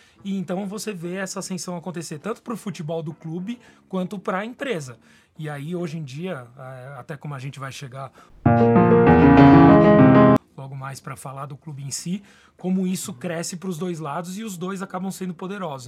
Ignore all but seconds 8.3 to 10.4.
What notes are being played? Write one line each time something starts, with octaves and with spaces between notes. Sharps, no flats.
A#2
A#3
F3
A#3
E2
C#3
C#3
E3
G#3
G#3
C3
G#3